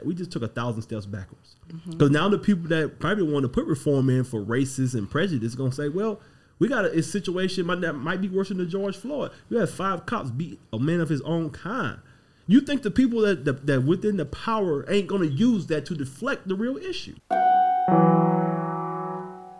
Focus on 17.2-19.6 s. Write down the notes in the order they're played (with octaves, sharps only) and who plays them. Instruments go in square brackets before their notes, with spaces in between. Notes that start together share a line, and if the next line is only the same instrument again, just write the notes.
[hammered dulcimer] F#5 G5
[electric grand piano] E3 F#3